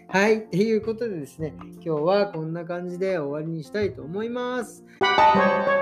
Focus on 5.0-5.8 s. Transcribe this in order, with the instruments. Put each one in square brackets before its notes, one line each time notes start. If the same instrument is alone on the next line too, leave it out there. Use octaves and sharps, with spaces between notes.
[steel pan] G4 F#5 B5
[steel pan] D#5 [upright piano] A5
[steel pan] G3 C5 C#5
C#5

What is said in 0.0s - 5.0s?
はい。っていうことでですね、今日はこんな感じで終わりにしたいと思います。